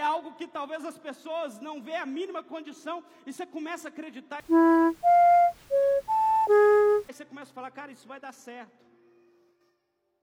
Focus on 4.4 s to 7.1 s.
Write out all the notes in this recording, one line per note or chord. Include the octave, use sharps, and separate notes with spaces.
E4
F5
C#5
A5
G#4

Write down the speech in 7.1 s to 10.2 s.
e você começa a falar, cara, isso vai dar certo.